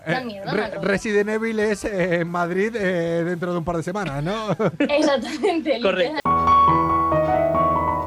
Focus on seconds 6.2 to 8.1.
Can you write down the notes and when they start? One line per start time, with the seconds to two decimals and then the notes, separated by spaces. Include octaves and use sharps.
6.25 E2 C#6
6.47 C#6
6.68 E3 B5
6.89 C#6
7.12 D#3 D#5
7.28 F#5
7.34 E5
7.54 E2 C#6
7.76 B5
7.88 B5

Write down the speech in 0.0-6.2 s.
eh, Dan miedo, Re-. Resident Evil es eh, en Madrid eh, dentro de un par de semanas, ¿no? Exactamente, Correcto.